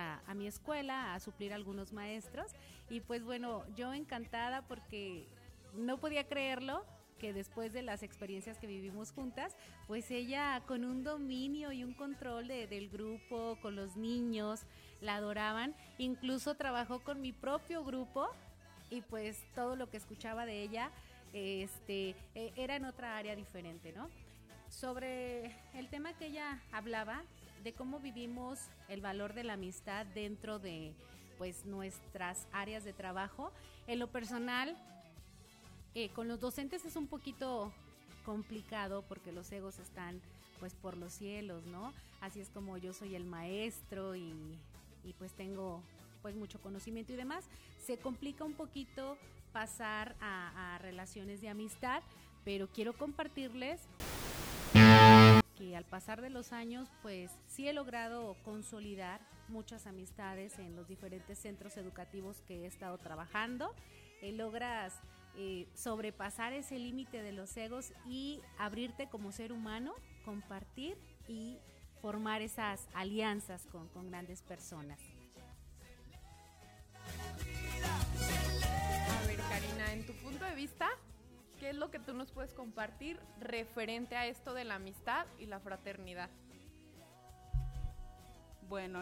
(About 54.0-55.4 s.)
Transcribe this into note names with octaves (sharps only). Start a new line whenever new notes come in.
A2